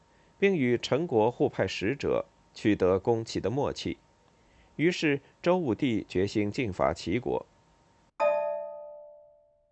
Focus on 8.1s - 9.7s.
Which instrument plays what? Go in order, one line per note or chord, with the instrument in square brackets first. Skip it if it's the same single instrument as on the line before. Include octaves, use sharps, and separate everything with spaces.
[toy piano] D5 E5 A5 D#6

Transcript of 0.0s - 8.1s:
并与陈国互派使者，取得攻齐的默契。于是，周武帝决心进伐齐国。